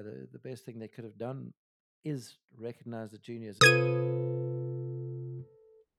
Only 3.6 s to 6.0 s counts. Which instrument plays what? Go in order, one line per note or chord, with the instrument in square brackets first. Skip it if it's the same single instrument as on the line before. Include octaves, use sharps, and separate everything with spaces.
[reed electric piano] C3 F4 [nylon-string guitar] A4 B4 C5 [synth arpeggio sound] D#6 G#6 D#7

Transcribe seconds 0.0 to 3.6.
The the best thing they could have done is recognize the juniors